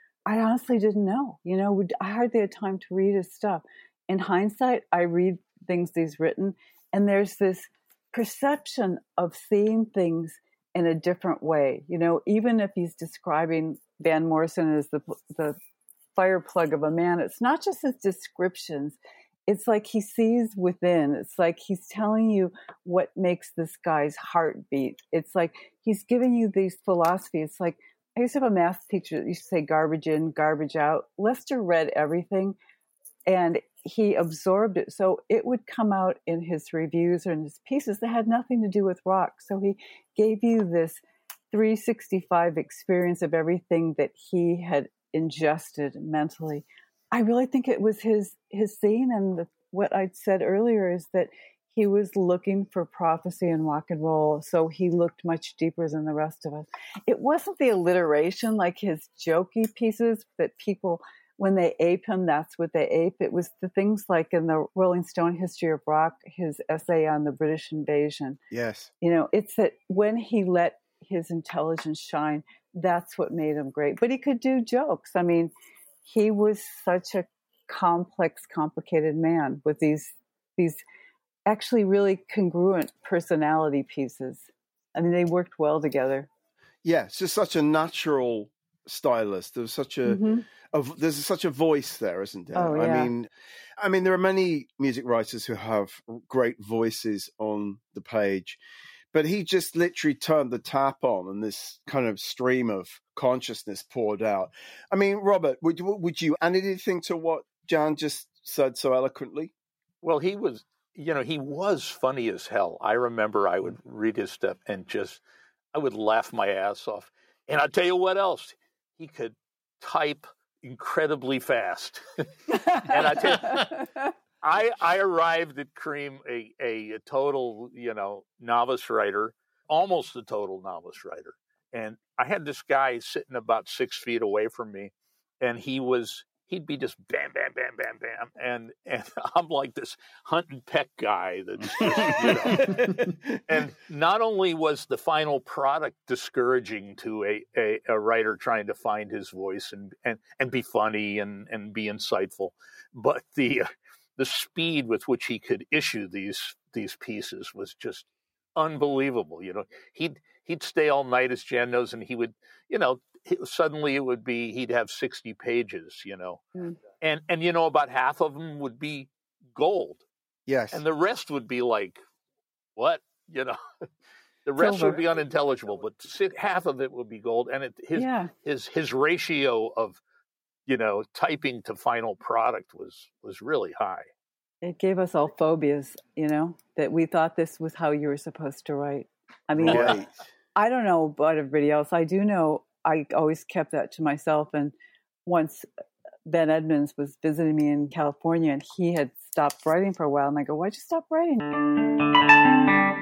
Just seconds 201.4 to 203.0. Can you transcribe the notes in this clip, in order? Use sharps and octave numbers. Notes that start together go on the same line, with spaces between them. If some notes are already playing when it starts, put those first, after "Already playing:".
Already playing: D3
D4
A3
D3
B5
D3
A5
C4
G3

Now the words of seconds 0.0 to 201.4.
I honestly didn't know. You know, I hardly had time to read his stuff. In hindsight, I read things he's written, and there's this perception of seeing things in a different way. You know, even if he's describing Van Morrison as the the fire plug of a man, it's not just his descriptions. It's like he sees within. It's like he's telling you what makes this guy's heart beat. It's like he's giving you these philosophies. It's like I used to have a math teacher that used to say garbage in, garbage out. Lester read everything and he absorbed it. So it would come out in his reviews or in his pieces that had nothing to do with rock. So he gave you this 365 experience of everything that he had ingested mentally. I really think it was his his scene and the, what I'd said earlier is that he was looking for prophecy in rock and roll, so he looked much deeper than the rest of us. It wasn't the alliteration like his jokey pieces that people when they ape him, that's what they ape. It was the things like in the Rolling Stone History of Rock, his essay on the British invasion. Yes. You know, it's that when he let his intelligence shine, that's what made him great. But he could do jokes. I mean, he was such a complex, complicated man with these these actually really congruent personality pieces. I mean, they worked well together. Yeah, it's just such a natural stylist. There's such a, Mhm. a there's such a voice there, isn't there? Oh, I mean, I mean, there are many music writers who have great voices on the page, but he just literally turned the tap on, and this kind of stream of consciousness poured out. I mean, Robert, would you would you add anything to what Jaan just said so eloquently? Well, he was, you know, he was funny as hell. I remember I would read his stuff and just, I would laugh my ass off. And I'll tell you what else, he could type incredibly fast. and I tell I, I arrived at Creem a, a, a total, you know, novice writer, almost a total novice writer. And I had this guy sitting about six feet away from me, and he was he'd be just bam, bam, bam, bam, bam, and and I'm like this hunt and peck guy that's you know. and not only was the final product discouraging to a, a, a writer trying to find his voice and and and be funny and and be insightful, but the uh, the speed with which he could issue these these pieces was just unbelievable. You know, he'd he'd stay all night as Jaan knows, and he would, you know, suddenly it would be he'd have sixty pages. You know, Mm. and and you know about half of them would be gold, Yes. and the rest would be like what you know. The rest Silver. would be unintelligible, but half of it would be gold, and it, his yeah. his his ratio of you know typing to final product was was really high. It gave us all phobias, you know, that we thought this was how you were supposed to write. I mean, right. I don't know about everybody else. I do know I always kept that to myself. And once Ben Edmonds was visiting me in California and he had stopped writing for a while. And I go, why'd you stop writing?